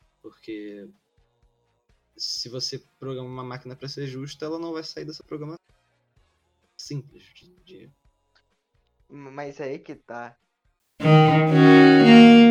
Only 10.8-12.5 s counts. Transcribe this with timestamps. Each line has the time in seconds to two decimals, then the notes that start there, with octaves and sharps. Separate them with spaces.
11.01 D#3
11.50 D#3 C#4 F#4
12.04 A#3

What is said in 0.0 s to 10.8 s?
porque se você programa uma máquina para ser justa, ela não vai sair dessa programação simples de, de- Mas aí que tá.